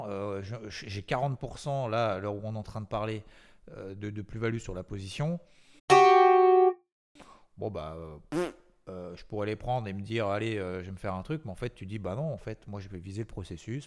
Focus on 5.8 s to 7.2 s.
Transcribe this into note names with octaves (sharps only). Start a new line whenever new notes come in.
F#4 G4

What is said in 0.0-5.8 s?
Euh, j'ai 40% là, à l'heure où on est en train de parler, euh, de, plus-value sur la position.